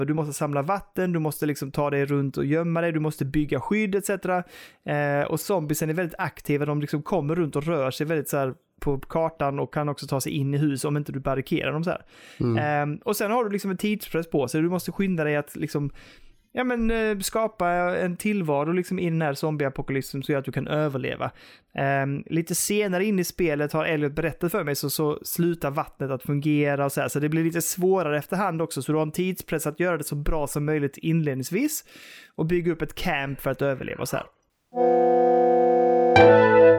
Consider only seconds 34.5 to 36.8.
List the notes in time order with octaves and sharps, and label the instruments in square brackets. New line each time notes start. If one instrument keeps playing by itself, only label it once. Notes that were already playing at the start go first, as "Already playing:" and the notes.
[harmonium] F3 B3
[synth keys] A2 [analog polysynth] B4 E5 A5 [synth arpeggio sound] G5